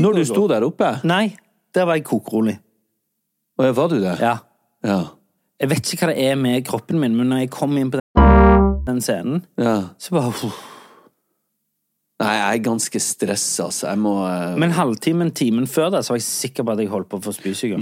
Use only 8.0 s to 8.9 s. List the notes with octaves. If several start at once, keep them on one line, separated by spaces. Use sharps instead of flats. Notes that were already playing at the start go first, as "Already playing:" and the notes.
C#2 G3 A#3 B5